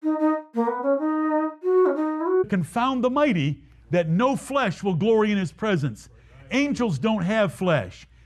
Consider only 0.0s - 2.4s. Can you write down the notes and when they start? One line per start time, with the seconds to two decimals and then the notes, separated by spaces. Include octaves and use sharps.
0.03 D#4
0.19 D#4
0.55 A#3
0.67 B3
0.83 C#4
0.99 D#4
1.63 F#4
1.86 C#4
1.95 D#4
2.20 E4
2.26 F#4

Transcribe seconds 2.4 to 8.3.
confound the mighty, that no flesh will glory in his presence. Angels don't have flesh.